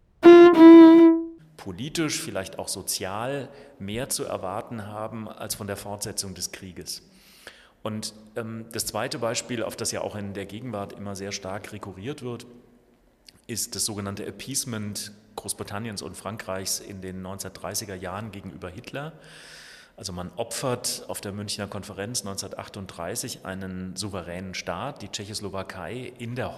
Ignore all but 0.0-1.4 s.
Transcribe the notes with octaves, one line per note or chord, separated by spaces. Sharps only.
F4
E4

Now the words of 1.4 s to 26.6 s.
politisch, vielleicht auch sozial mehr zu erwarten haben als von der Fortsetzung des Krieges? Und ähm, das zweite Beispiel, auf das ja auch in der Gegenwart immer sehr stark rekurriert wird, ist das sogenannte Appeasement Großbritanniens und Frankreichs in den 1930er Jahren gegenüber Hitler. Also man opfert auf der Münchner Konferenz 1938 einen souveränen Staat, die Tschechoslowakei, in der